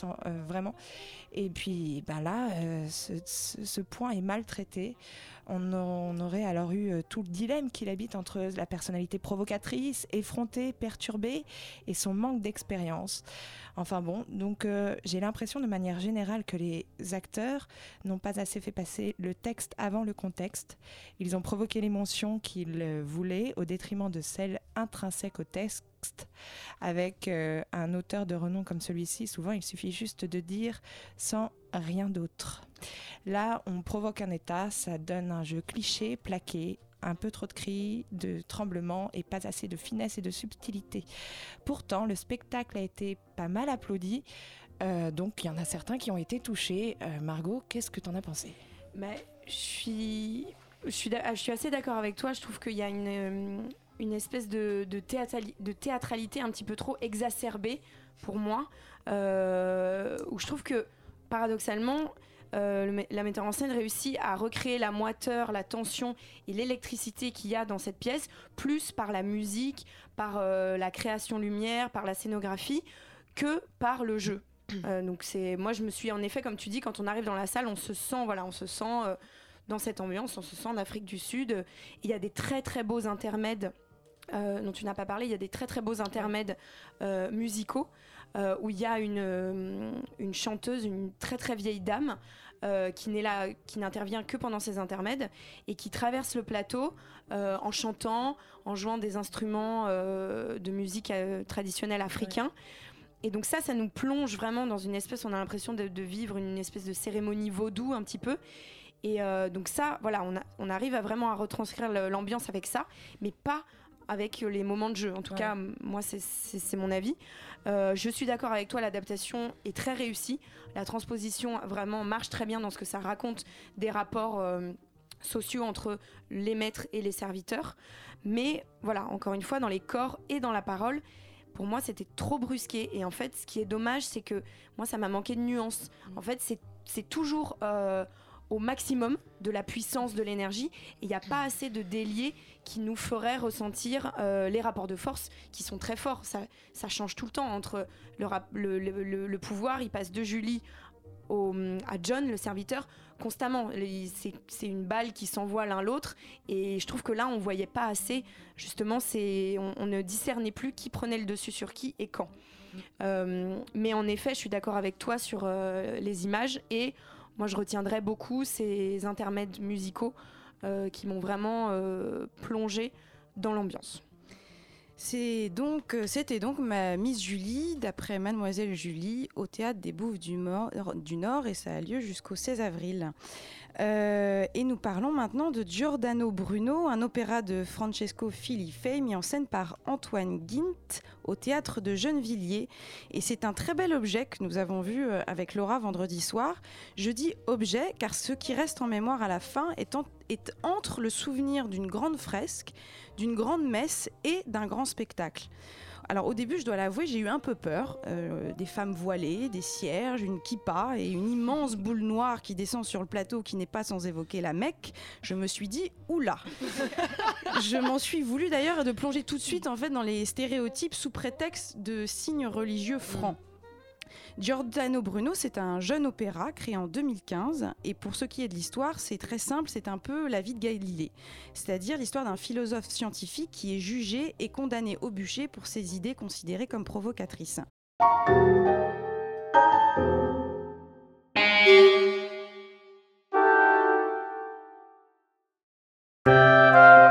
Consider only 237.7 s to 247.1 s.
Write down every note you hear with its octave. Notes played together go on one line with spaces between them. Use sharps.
F5 A#5 C#6
E1 B2 G3 F#4 A6
A4 D#5 G5
C#5 G#5 A#5 D#6 G6
A5
E1 C4
D#5 G#5
G4
D#4 E4 F#4 G4 A4 G5
C3 D5 E5 G5
C5 D#5 F5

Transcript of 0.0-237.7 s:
hein, euh, vraiment. Et puis ben là, euh, ce, point est maltraité. On, on aurait alors eu euh, tout le dilemme qu'il habite entre la personnalité provocatrice, effrontée, perturbée, et son manque d'expérience. Enfin bon, donc j'ai l'impression de manière générale que les acteurs n'ont pas assez fait passer le texte avant le contexte. Ils ont provoqué l'émotion qu'ils voulaient au détriment de celle intrinsèque au texte avec euh, un auteur de renom comme celui-ci, souvent il suffit juste de dire sans rien d'autre. Là, on provoque un état, ça donne un jeu cliché, plaqué, un peu trop de cris, de tremblements et pas assez de finesse et de subtilité. Pourtant, le spectacle a été pas mal applaudi, euh, donc il y en a certains qui ont été touchés. Euh, Margot, qu'est-ce que tu en as pensé? Mais je suis, je suis, je suis assez d'accord avec toi. Je trouve qu'il y a une, une espèce de, de, théâtralité un petit peu trop exacerbée pour moi, euh, où je trouve que paradoxalement, euh, la metteur en scène réussit à recréer la moiteur, la tension et l'électricité qu'il y a dans cette pièce, plus par la musique, par euh, la création lumière, par la scénographie, que par le jeu. donc c'est, moi je me suis en effet, comme tu dis, quand on arrive dans la salle, on se sent, voilà, on se sent dans cette ambiance, on se sent en Afrique du Sud. Il y a des très très beaux intermèdes euh, dont tu n'as pas parlé, il y a des très très beaux intermèdes euh, musicaux euh, où il y a une, une, chanteuse, une très très vieille dame qui qui n'intervient que pendant ces intermèdes et qui traverse le plateau en chantant, en jouant des instruments de musique traditionnelle africain. Et donc ça, ça nous plonge vraiment dans une espèce, on a l'impression de, vivre une espèce de cérémonie vaudou un petit peu. Et donc ça, voilà, on, on arrive à vraiment à retranscrire l'ambiance avec ça, mais pas avec les moments de jeu. En tout cas, moi, c'est mon avis. Euh, je suis d'accord avec toi, l'adaptation est très réussie. La transposition vraiment marche très bien dans ce que ça raconte des rapports euh, sociaux entre les maîtres et les serviteurs. Mais voilà, encore une fois, dans les corps et dans la parole, pour moi, c'était trop brusqué. Et en fait, ce qui est dommage, c'est que moi, ça m'a manqué de nuance. En fait, c'est toujours... Euh, au maximum de la puissance de l'énergie et il n'y a pas assez de déliés qui nous feraient ressentir euh, les rapports de force qui sont très forts. Ça, ça change tout le temps entre le, pouvoir, il passe de Julie à John, le serviteur, constamment. C'est une balle qui s'envoie l'un l'autre. Et je trouve que là, on voyait pas assez. Justement, on, on ne discernait plus qui prenait le dessus sur qui et quand. Euh, mais en effet, je suis d'accord avec toi sur euh, les images. Et moi, je retiendrai beaucoup ces intermèdes musicaux euh, qui m'ont vraiment plongé dans l'ambiance. C'est donc, euh, c'était donc ma Miss Julie, d'après Mademoiselle Julie, au théâtre des Bouffes du, Nord, et ça a lieu jusqu'au 16 avril. Euh, et nous parlons maintenant de Giordano Bruno, un opéra de Francesco Filifei mis en scène par Antoine Guint au théâtre de Gennevilliers. Et c'est un très bel objet que nous avons vu euh, avec Laura vendredi soir. Je dis objet car ce qui reste en mémoire à la fin est, est entre le souvenir d'une grande fresque, d'une grande messe et d'un grand spectacle. Alors au début, je dois l'avouer, j'ai eu un peu peur. Euh, des femmes voilées, des cierges, une kippa et une immense boule noire qui descend sur le plateau qui n'est pas sans évoquer la Mecque. Je me suis dit, oula Je m'en suis voulu d'ailleurs de plonger tout de suite en fait dans les stéréotypes sous prétexte de signes religieux francs. Giordano Bruno, c'est un jeune opéra créé en 2015 et pour ce qui est de l'histoire, c'est très simple, c'est un peu la vie de Galilée, c'est-à-dire l'histoire d'un philosophe scientifique qui est jugé et condamné au bûcher pour ses idées considérées comme provocatrices.